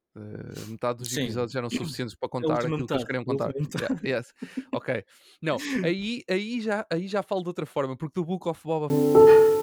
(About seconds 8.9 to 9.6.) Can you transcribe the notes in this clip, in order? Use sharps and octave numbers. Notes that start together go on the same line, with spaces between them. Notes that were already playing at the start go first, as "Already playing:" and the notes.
Already playing: D3 C4 A4
A4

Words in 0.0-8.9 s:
Uh, metade dos Sim. episódios eram suficientes para contar aquilo metade. que eles queriam contar. Yeah, yes. Ok. Não, aí, aí, já, aí já falo de outra forma, porque do Book of Boba